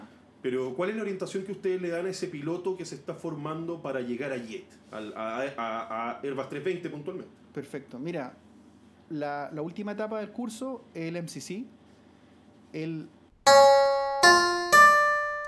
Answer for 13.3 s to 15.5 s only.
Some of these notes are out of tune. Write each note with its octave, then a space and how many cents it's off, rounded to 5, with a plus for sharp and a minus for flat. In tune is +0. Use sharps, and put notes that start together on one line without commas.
C#4 -5
F4 +5
D5 +10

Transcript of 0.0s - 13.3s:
Pero, ¿cuál es la orientación que ustedes le dan a ese piloto que se está formando para llegar a JET, al- a, a- a Airbus 320 puntualmente? Perfecto. Mira, la, la última etapa del curso es el MCC. Él